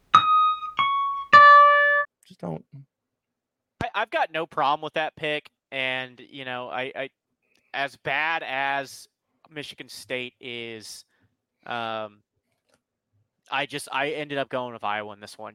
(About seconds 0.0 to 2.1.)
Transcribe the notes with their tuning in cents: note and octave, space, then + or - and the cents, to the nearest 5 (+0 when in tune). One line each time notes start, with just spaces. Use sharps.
D#6 +10
C#6 +5
D5 -20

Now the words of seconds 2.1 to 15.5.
Just don't. I, have got no problem with that pick, and you know, I, I as bad as Michigan State is, um, I just I ended up going with Iowa in this one.